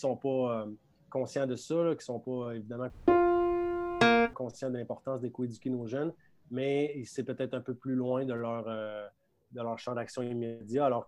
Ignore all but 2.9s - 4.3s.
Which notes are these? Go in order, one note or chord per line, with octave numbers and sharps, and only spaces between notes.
F4
A#3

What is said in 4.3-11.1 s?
conscients de l'importance d'éco-éduquer nos jeunes, mais c'est peut-être un peu plus loin de leur, euh, de leur champ d'action immédiat, alors